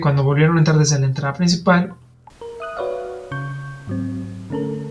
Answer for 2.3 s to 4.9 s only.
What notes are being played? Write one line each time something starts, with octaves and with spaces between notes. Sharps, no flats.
A#4
E5 D#6 F#6
F#4 B4 C#5 D5 F5
C#3 C#6 G6
G#2 F#3 C4
D3 A3 C#4 A4 A#4